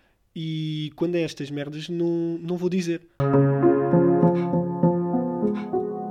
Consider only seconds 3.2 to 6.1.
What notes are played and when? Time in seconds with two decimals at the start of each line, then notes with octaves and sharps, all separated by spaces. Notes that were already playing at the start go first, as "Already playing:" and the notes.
Already playing: C#3
3.34 C#3
3.63 F4
3.93 F3
4.23 F3
4.53 F3
4.83 F3
5.13 B3
5.42 G#3
5.73 F#4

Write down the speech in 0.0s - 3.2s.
E quando é estas merdas, não, não vou dizer.